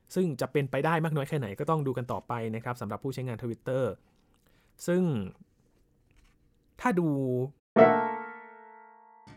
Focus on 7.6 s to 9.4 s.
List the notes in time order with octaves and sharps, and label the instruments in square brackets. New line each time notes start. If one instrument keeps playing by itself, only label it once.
[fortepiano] A3 A#3 A4 A#4 E5 F#5